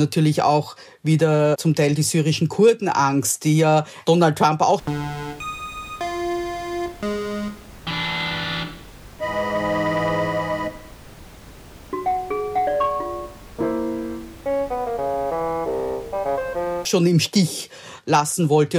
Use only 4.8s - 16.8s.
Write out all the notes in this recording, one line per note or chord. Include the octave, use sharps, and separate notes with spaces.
D3
D#6
F4
G#3
E3 D4
G#2 E3 D#5 B5
F#4
F#5
G#4
F#5
D5
C#6
F4
A#3 E4 C5
C#4
B3
A#3
C#3
E3
C2
G3
C#3
C5
F3